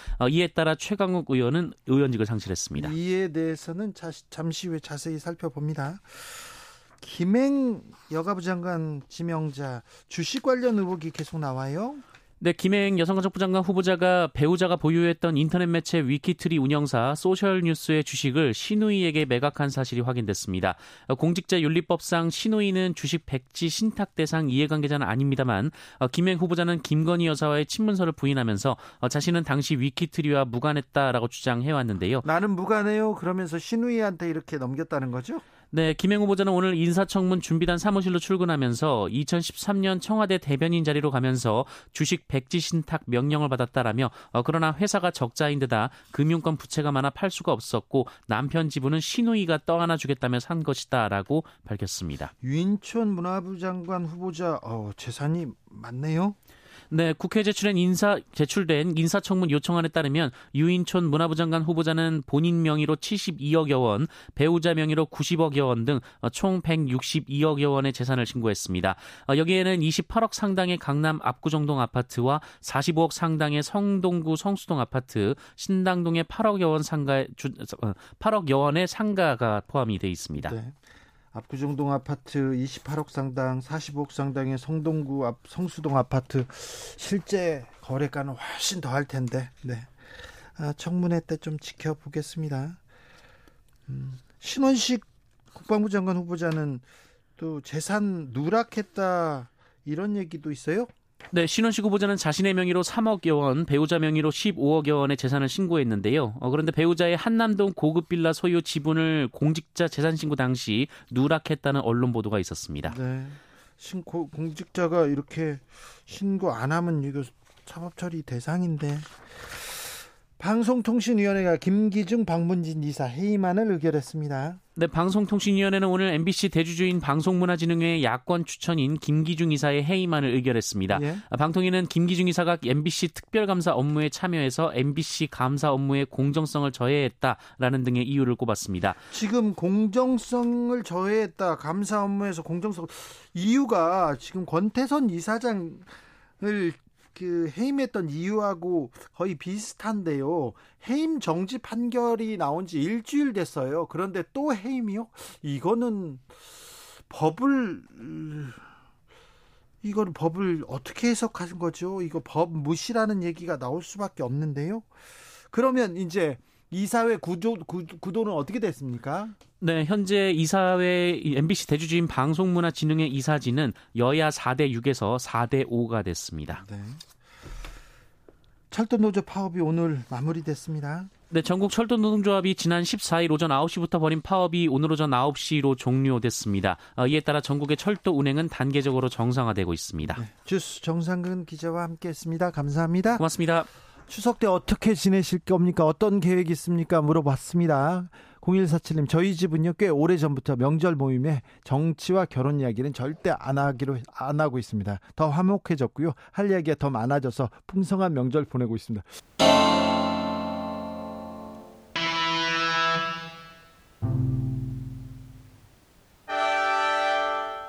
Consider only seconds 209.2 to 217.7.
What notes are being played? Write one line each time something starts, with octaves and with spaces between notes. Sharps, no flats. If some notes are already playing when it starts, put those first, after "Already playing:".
F2 A2 C#3 A3 C4 D#4
E3 E4
G1 A2 C3
D4 G4 A4 D5 E5 G5